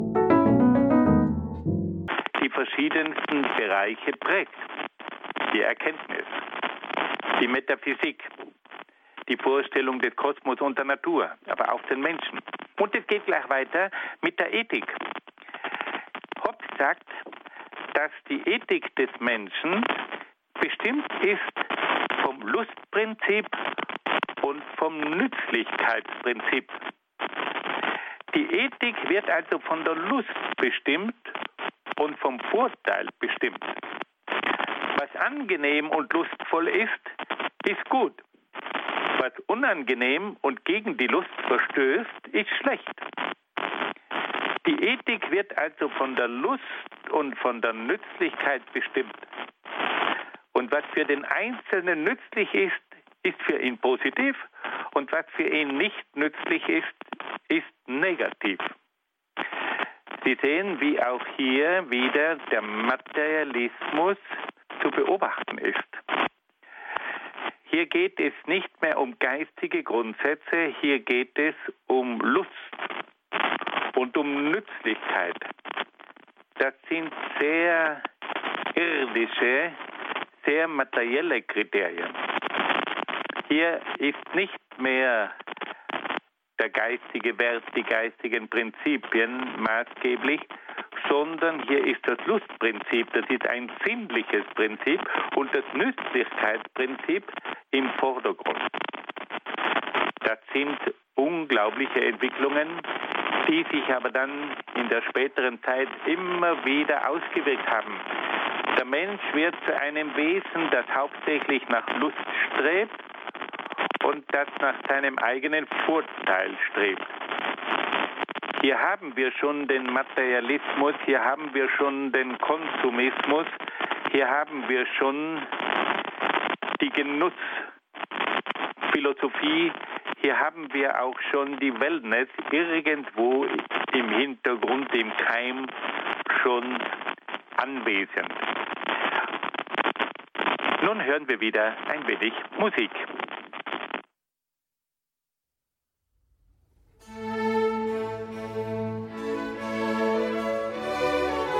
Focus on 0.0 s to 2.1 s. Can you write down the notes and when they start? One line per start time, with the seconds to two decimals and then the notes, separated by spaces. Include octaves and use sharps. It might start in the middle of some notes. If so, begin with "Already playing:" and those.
Already playing: A1 A2 F#3 A3
0.15 F#4 A4
0.30 C#4 E4
0.45 B1 B2 A3 C#4
0.60 B3
0.75 C#4
0.90 B3 D#4
1.05 E1 D#2 D#3 A3 B3 D#4
1.66 G#1 F#2 E3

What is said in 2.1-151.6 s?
die verschiedensten Bereiche prägt. Die Erkenntnis, die Metaphysik, die Vorstellung des Kosmos und der Natur, aber auch den Menschen. Und es geht gleich weiter mit der Ethik. Hobbes sagt, dass die Ethik des Menschen bestimmt ist vom Lustprinzip und vom Nützlichkeitsprinzip. Die Ethik wird also von der Lust bestimmt und vom Vorteil bestimmt. Was angenehm und lustvoll ist, ist gut. Was unangenehm und gegen die Lust verstößt, ist schlecht. Die Ethik wird also von der Lust und von der Nützlichkeit bestimmt. Und was für den Einzelnen nützlich ist, ist für ihn positiv und was für ihn nicht nützlich ist, ist negativ. Sie sehen, wie auch hier wieder der Materialismus zu beobachten ist. Hier geht es nicht mehr um geistige Grundsätze, hier geht es um Lust und um Nützlichkeit. Das sind sehr irdische, sehr materielle Kriterien. Hier ist nicht mehr der geistige Wert, die geistigen Prinzipien maßgeblich, sondern hier ist das Lustprinzip, das ist ein sinnliches Prinzip und das Nützlichkeitsprinzip im Vordergrund. Das sind unglaubliche Entwicklungen, die sich aber dann in der späteren Zeit immer wieder ausgewirkt haben. Der Mensch wird zu einem Wesen, das hauptsächlich nach Lust strebt und das nach seinem eigenen Vorteil strebt. Hier haben wir schon den Materialismus, hier haben wir schon den Konsumismus, hier haben wir schon die Genussphilosophie, hier haben wir auch schon die Wellness irgendwo im Hintergrund, im Keim schon anwesend. Nun hören wir wieder ein wenig Musik.